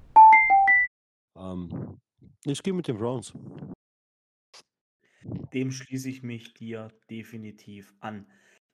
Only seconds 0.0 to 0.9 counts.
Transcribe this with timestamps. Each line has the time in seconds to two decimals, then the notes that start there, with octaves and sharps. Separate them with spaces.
0.16 A5
0.33 C7
0.50 G5
0.68 B6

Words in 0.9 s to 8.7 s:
Ähm, ich gehe mit den Browns. Dem schließe ich mich dir definitiv an.